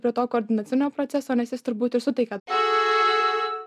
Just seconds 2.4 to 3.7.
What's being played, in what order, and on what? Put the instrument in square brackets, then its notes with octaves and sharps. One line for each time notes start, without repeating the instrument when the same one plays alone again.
[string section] F#4 [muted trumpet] G#4 [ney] A4 [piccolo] E6